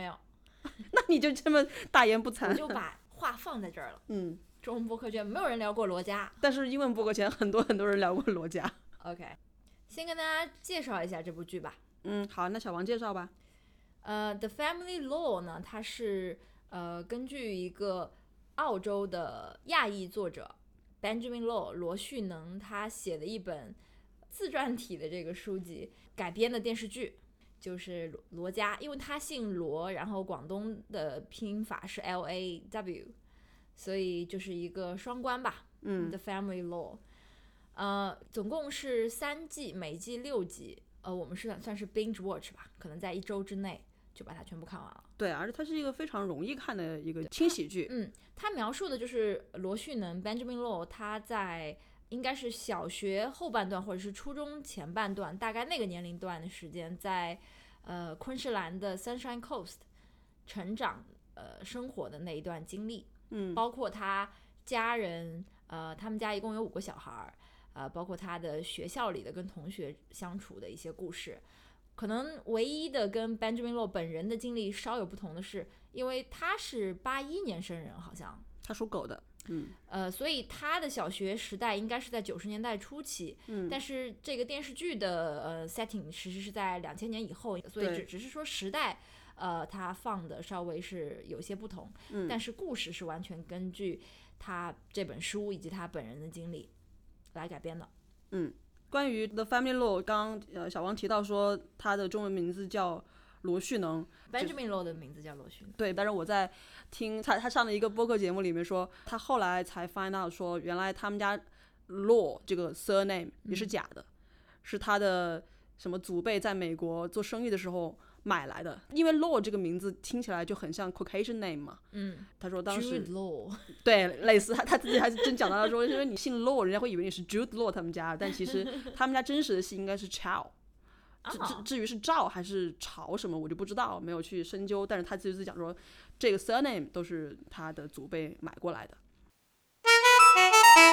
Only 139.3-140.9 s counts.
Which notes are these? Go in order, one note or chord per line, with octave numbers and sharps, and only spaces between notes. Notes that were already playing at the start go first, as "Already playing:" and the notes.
A#4
B4
E6
F#4
A4
A#5
E4